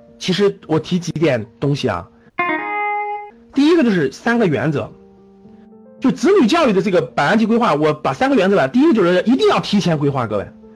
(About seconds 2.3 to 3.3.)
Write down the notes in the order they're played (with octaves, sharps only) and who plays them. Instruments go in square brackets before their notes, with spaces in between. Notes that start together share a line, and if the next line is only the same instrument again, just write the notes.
[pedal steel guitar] F4
D#4
G#4